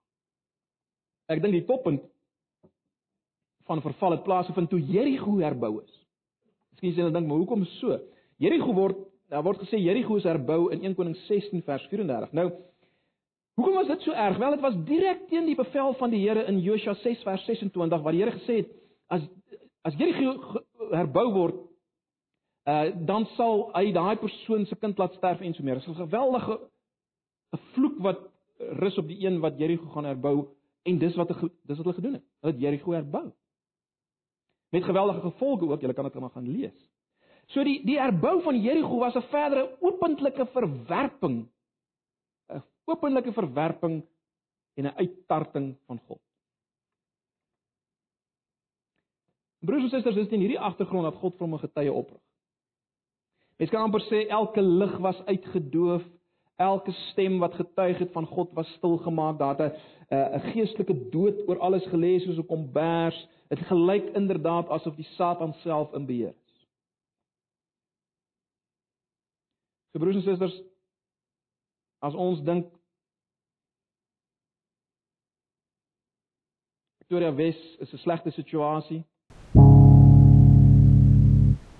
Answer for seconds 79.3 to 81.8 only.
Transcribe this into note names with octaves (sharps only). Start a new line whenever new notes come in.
A#1 G#2 C#3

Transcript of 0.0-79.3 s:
Ek dink die toppunt van verval het plaasgevind toe Jerigo herbou is. Miskien sê hulle dink, maar hoekom so? Jerigo word daar word gesê Jerigo is herbou in 1 Konings 16 vers 34. Nou Hoekom was dit so erg? Wel, dit was direk teen die bevel van die Here in Josua 6 vers 26 waar die Here gesê het as as Jerigo herbou word, uh dan sal hy daai persoon se kind laat sterf en so meer. Dit is 'n geweldige 'n vloek wat rus op die een wat Jerigo gaan herbou en dis wat dis wat hulle gedoen het. Hulle het Jerigo herbou. Met geweldige gevolge ook, jy kan dit maar gaan lees. So die die herbou van Jerigo was 'n verdere opentlike verwerping openlike verwerping en 'n uittarting van God. Broers en susters, dis in hierdie agtergrond dat God 'n getuie oprig. Mens kan amper sê elke lig was uitgedoof, elke stem wat getuig het van God was stilgemaak. Daar het 'n 'n geestelike dood oor alles gelees soos 'n kombers. Dit gelyk inderdaad asof die Satan self in beheer is. So broers en susters, as ons dink Pretoria Wes is 'n slegte situasie